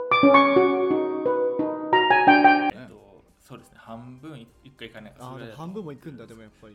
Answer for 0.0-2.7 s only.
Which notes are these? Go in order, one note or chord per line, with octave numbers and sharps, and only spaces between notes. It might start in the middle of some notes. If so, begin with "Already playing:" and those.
Already playing: B4
D6
C#4
C#6
F#4
D#4
B4
D#4
F#4 A#5
G#5
D4 G5
G5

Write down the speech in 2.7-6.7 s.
えっとそうですね。半分い一回行かないかあ半分も行くんだでもやっぱり。